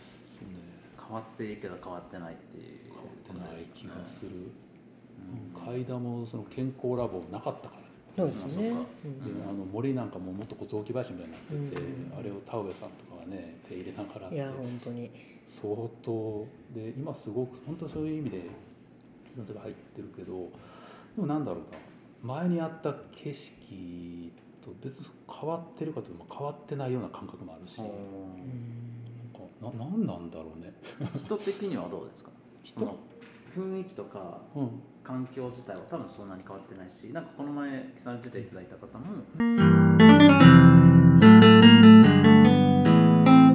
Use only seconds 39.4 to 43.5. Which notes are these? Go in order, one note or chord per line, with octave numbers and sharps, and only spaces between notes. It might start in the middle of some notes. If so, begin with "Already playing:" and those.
Already playing: A#3
G2 E3 G3
A3
D4
D4
C#4
F2 C3 E3 C4
A2 F#3 A3
A3
A#3
A3
G2 D3 F#3 G#3
A3
B3
A2 E3 G#3
C4